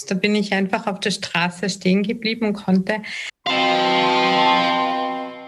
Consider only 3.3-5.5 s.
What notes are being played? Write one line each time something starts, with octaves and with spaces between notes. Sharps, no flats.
B2 C4 F5 A5 C6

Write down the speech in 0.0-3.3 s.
da bin ich einfach auf der Straße stehen geblieben und konnte